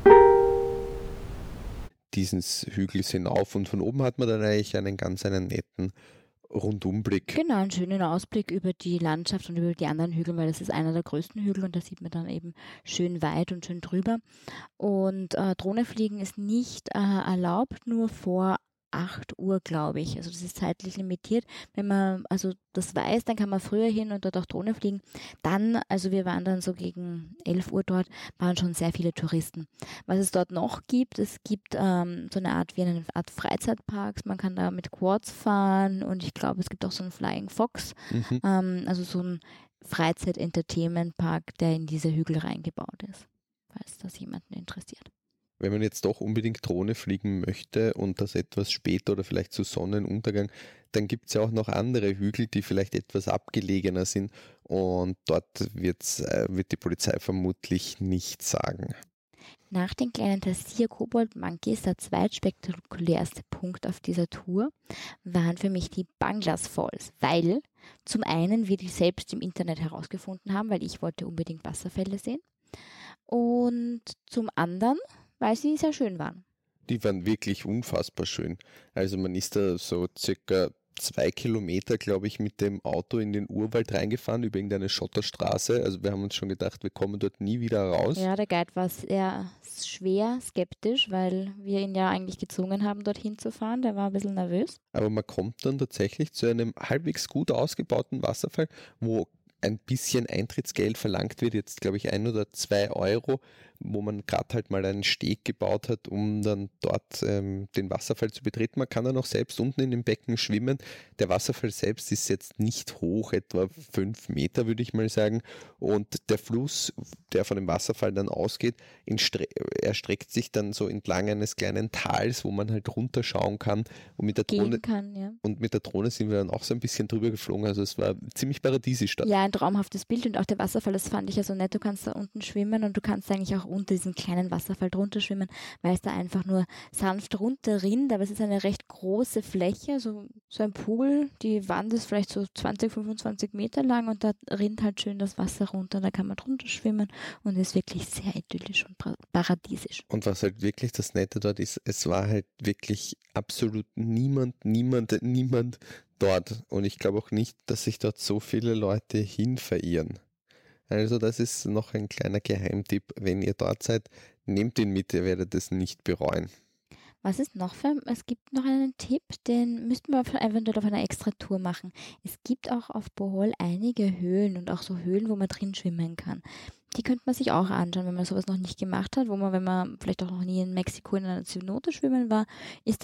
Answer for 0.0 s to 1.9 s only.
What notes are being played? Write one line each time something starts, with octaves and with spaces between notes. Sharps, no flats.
G4 G#4 A#4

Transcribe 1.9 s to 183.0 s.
dieses Hügels hinauf und von oben hat man dann eigentlich einen ganz einen netten Rundumblick. Genau, einen schönen Ausblick über die Landschaft und über die anderen Hügel, weil das ist einer der größten Hügel und da sieht man dann eben schön weit und schön drüber. Und äh, Drohnefliegen ist nicht äh, erlaubt, nur vor 8 Uhr, glaube ich. Also das ist zeitlich limitiert. Wenn man also das weiß, dann kann man früher hin und dort auch Drohne fliegen. Dann, also wir waren dann so gegen 11 Uhr dort, waren schon sehr viele Touristen. Was es dort noch gibt, es gibt ähm, so eine Art wie eine Art Freizeitparks. Man kann da mit Quads fahren und ich glaube, es gibt auch so einen Flying Fox, mhm. ähm, also so ein Freizeit-Entertainment-Park, der in diese Hügel reingebaut ist, falls das jemanden interessiert wenn man jetzt doch unbedingt Drohne fliegen möchte und das etwas später oder vielleicht zu Sonnenuntergang, dann gibt es ja auch noch andere Hügel, die vielleicht etwas abgelegener sind und dort wird's, äh, wird die Polizei vermutlich nichts sagen. Nach den kleinen Tassier Kobold Monkeys, der zweitspektakulärste Punkt auf dieser Tour, waren für mich die Banglas Falls, weil zum einen wir die selbst im Internet herausgefunden haben, weil ich wollte unbedingt Wasserfälle sehen. Und zum anderen weil sie sehr schön waren. Die waren wirklich unfassbar schön. Also man ist da so circa zwei Kilometer, glaube ich, mit dem Auto in den Urwald reingefahren über irgendeine Schotterstraße. Also wir haben uns schon gedacht, wir kommen dort nie wieder raus. Ja, der Guide war sehr schwer skeptisch, weil wir ihn ja eigentlich gezwungen haben, dorthin zu fahren. Der war ein bisschen nervös. Aber man kommt dann tatsächlich zu einem halbwegs gut ausgebauten Wasserfall, wo ein bisschen Eintrittsgeld verlangt wird, jetzt glaube ich ein oder zwei Euro, wo man gerade halt mal einen Steg gebaut hat, um dann dort ähm, den Wasserfall zu betreten. Man kann dann auch selbst unten in dem Becken schwimmen. Der Wasserfall selbst ist jetzt nicht hoch, etwa fünf Meter würde ich mal sagen. Und der Fluss, der von dem Wasserfall dann ausgeht, erstreckt sich dann so entlang eines kleinen Tals, wo man halt runterschauen kann. Und mit der Drohne, kann, ja. und mit der Drohne sind wir dann auch so ein bisschen drüber geflogen. Also es war ziemlich paradiesisch dort. Ja, ein traumhaftes Bild und auch der Wasserfall, das fand ich ja so nett. Du kannst da unten schwimmen und du kannst eigentlich auch unter diesem kleinen Wasserfall drunter schwimmen, weil es da einfach nur sanft runter rinnt, aber es ist eine recht große Fläche, so, so ein Pool. Die Wand ist vielleicht so 20, 25 Meter lang und da rinnt halt schön das Wasser runter. Da kann man drunter schwimmen und ist wirklich sehr idyllisch und paradiesisch. Und was halt wirklich das Nette dort ist, es war halt wirklich absolut niemand, niemand, niemand dort. Und ich glaube auch nicht, dass sich dort so viele Leute hin verirren. Also das ist noch ein kleiner Geheimtipp. Wenn ihr dort seid, nehmt ihn mit, ihr werdet es nicht bereuen. Was ist noch für, es gibt noch einen Tipp, den müssten wir eventuell auf einer extra Tour machen. Es gibt auch auf Bohol einige Höhlen und auch so Höhlen, wo man drin schwimmen kann. Die könnte man sich auch anschauen, wenn man sowas noch nicht gemacht hat, wo man, wenn man vielleicht auch noch nie in Mexiko in einer Zynote schwimmen war, ist